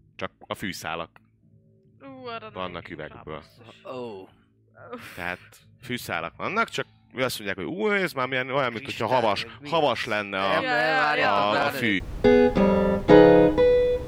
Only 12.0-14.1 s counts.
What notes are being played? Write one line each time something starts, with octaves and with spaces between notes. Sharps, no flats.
B3 G#4
F2 G3 C#5
C#3 F3 D#4 G#4 B4
B4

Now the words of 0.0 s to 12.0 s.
Csak a fűszálak, Ú, arra Vannak üvegből. oh, tehát fűszálak vannak, csak azt mondják, hogy ú, ez már milyen, olyan, mint hogyha havas, mi? havas lenne a... Ja, ja, várj, ja. A- a fű.